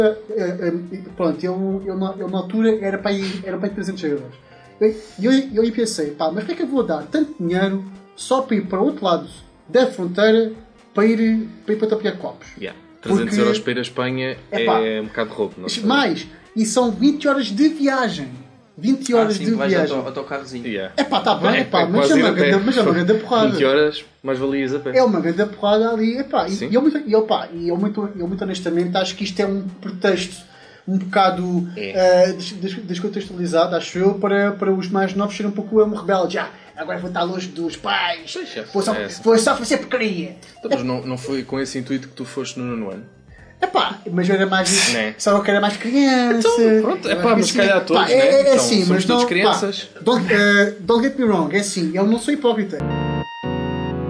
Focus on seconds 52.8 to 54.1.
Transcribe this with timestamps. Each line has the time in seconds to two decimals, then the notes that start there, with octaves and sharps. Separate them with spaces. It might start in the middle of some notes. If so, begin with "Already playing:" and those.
Already playing: D2 D3 F3 A#3
52.90 A#5
53.43 E2 C#3 F#3 B3